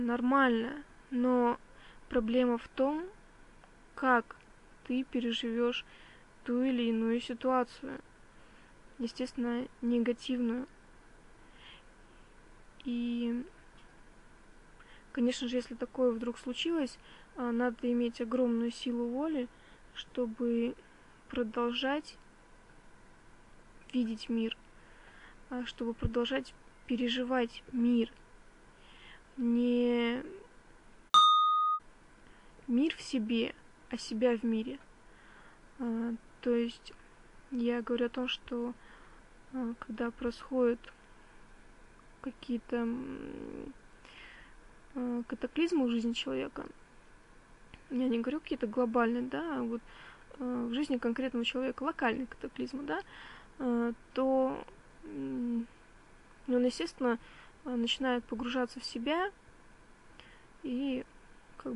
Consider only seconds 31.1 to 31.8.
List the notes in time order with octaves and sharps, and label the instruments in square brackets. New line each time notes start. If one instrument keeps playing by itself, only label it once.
[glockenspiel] D#6